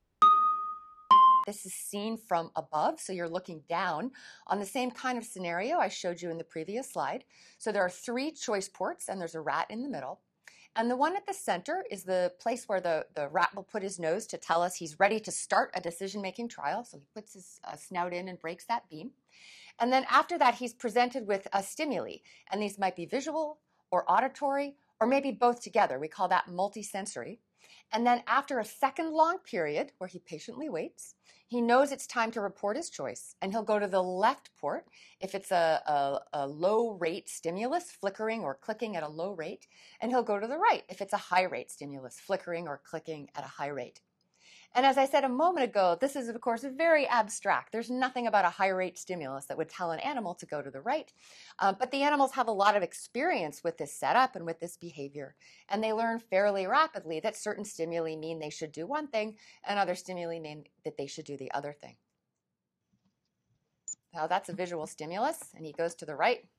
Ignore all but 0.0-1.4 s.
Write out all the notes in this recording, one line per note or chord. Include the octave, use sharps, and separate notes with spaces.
D#6
C6